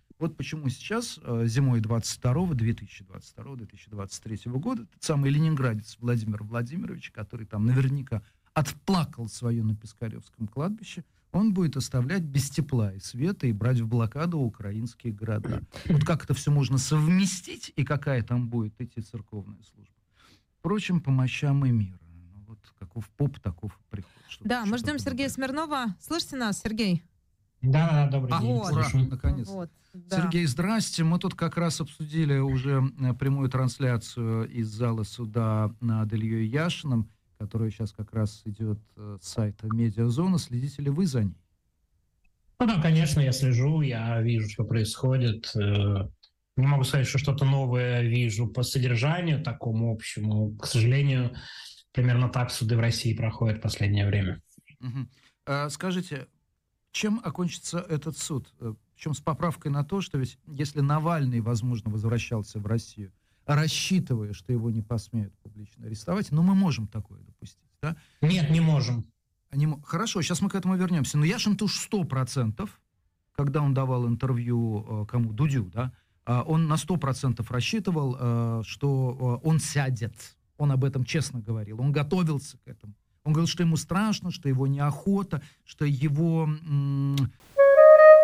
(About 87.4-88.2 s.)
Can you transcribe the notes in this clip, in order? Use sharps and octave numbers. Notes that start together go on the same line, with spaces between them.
C#5
D#5
D#5